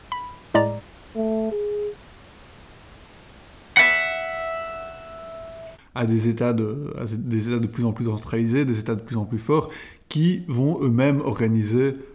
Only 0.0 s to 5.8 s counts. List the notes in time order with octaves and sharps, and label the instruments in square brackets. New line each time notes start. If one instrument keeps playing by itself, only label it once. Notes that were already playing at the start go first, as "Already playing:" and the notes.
[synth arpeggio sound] B5
A2 G#3 D5 A#5
[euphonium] A3
G#4
[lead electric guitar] E5 F#5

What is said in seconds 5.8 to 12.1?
à des états de, à des états de plus en plus centralisés, des états de plus en plus forts, qui vont eux-mêmes organiser